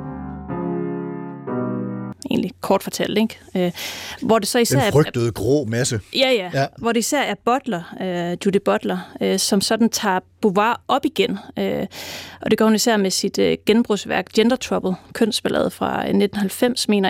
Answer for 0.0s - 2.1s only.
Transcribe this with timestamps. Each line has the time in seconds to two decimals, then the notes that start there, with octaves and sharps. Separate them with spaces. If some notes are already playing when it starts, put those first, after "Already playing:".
Already playing: D2 D3 G3 C4
0.48 C#3 F3 G#3
1.47 B2 G3 B3 D#4 F#4